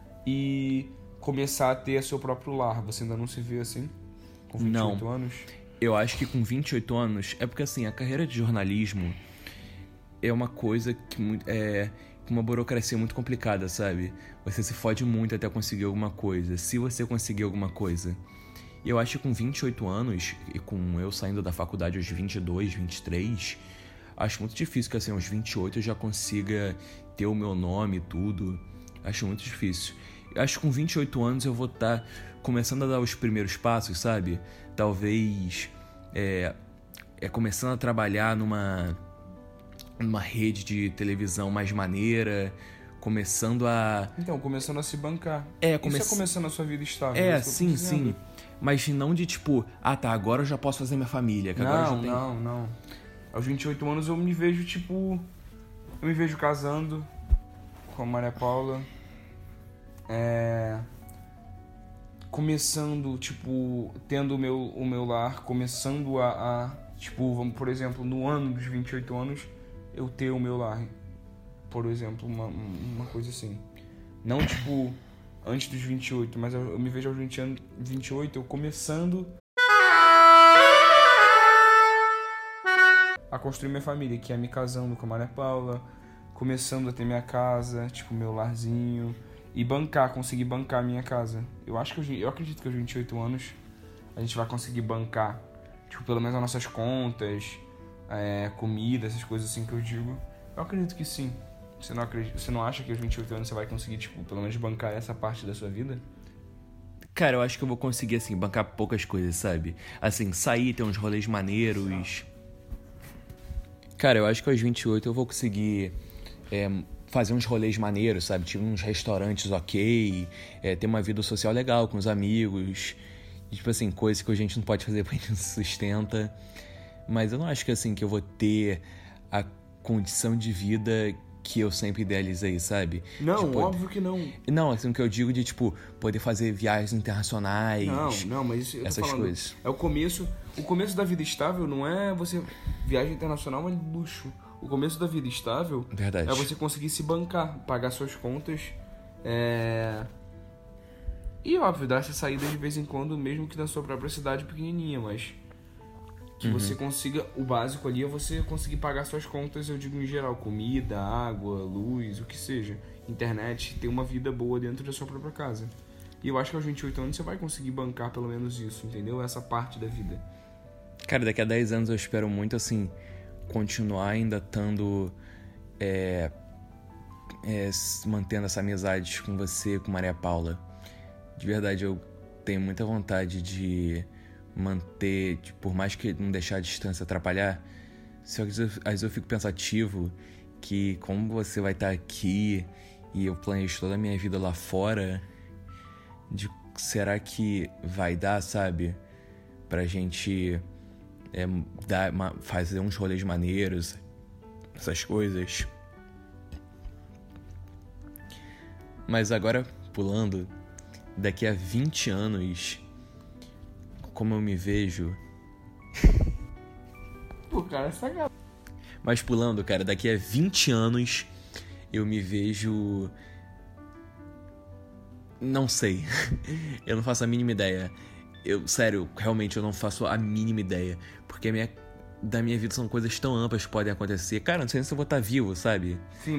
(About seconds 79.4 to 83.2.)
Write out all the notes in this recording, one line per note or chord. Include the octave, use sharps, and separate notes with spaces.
B4
G#4
F#4
E4
B4
C#5
D5
E5
D5
B4
G#4
A4
F#4
F#4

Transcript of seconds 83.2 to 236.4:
a construir minha família, que é me casando com a Maria Paula, começando a ter minha casa, tipo meu larzinho e bancar, conseguir bancar a minha casa. Eu acho que eu, eu acredito que aos 28 anos a gente vai conseguir bancar, tipo, pelo menos as nossas contas, é, comida, essas coisas assim que eu digo. Eu acredito que sim. Você não, acredita, você não acha que aos 28 anos você vai conseguir, tipo, pelo menos bancar essa parte da sua vida? Cara, eu acho que eu vou conseguir, assim, bancar poucas coisas, sabe? Assim, sair, ter uns rolês maneiros. Cara, eu acho que aos 28 eu vou conseguir é, fazer uns rolês maneiros, sabe? Tipo, uns restaurantes ok, é, ter uma vida social legal com os amigos. Tipo assim, coisas que a gente não pode fazer porque gente não se sustenta. Mas eu não acho que, assim, que eu vou ter a condição de vida que eu sempre idealizei, sabe? Não, tipo, óbvio que não. Não, assim, o que eu digo de, tipo, poder fazer viagens internacionais. Não, não, mas isso, essas falando, coisas. É o começo. O começo da vida estável não é você. Viagem internacional é luxo. O começo da vida estável Verdade. é você conseguir se bancar, pagar suas contas. É. E óbvio, dar essa saída de vez em quando, mesmo que na sua própria cidade pequenininha, mas que uhum. você consiga o básico ali é você conseguir pagar suas contas, eu digo em geral, comida, água, luz, o que seja, internet, ter uma vida boa dentro da sua própria casa. E eu acho que aos 28 anos você vai conseguir bancar pelo menos isso, entendeu? Essa parte da vida. Cara, daqui a 10 anos eu espero muito assim continuar ainda estando é, é, mantendo essa amizade com você, com Maria Paula. De verdade, eu tenho muita vontade de manter, tipo, por mais que não deixar a distância atrapalhar, às vezes eu fico pensativo que como você vai estar aqui e eu planejo toda a minha vida lá fora, de será que vai dar, sabe? Pra gente é, dar, fazer uns rolês maneiros, essas coisas. Mas agora, pulando, daqui a 20 anos como eu me vejo. Pô, cara, é sagado. Mas pulando, cara, daqui a 20 anos eu me vejo. Não sei. eu não faço a mínima ideia. Eu, sério, realmente eu não faço a mínima ideia. Porque a minha da minha vida são coisas tão amplas que podem acontecer. Cara, não sei se eu vou estar vivo, sabe? Sim,